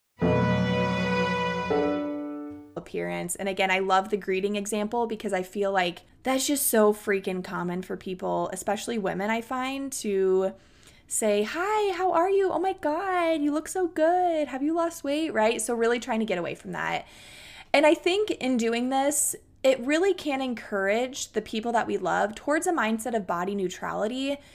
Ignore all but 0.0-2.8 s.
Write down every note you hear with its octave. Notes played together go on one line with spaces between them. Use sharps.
F2 B2 F#3 A3 B4
D4 A4 F#5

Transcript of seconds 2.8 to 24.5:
appearance. And again, I love the greeting example because I feel like that's just so freaking common for people, especially women, I find, to say, Hi, how are you? Oh my God, you look so good. Have you lost weight? Right? So, really trying to get away from that. And I think in doing this, it really can encourage the people that we love towards a mindset of body neutrality.